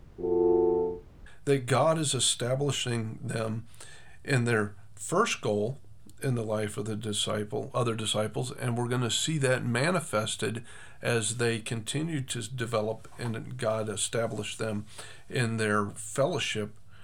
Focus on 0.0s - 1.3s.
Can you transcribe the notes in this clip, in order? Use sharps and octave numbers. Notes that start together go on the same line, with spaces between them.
F2 F4 F#4 A4